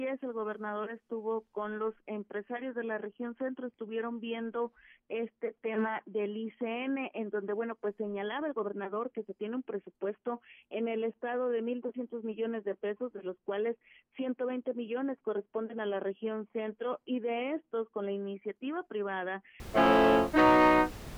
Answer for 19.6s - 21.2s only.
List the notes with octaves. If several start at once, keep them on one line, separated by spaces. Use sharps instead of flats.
A2 F3 A3 C#4 E4
F#3 B3 D#4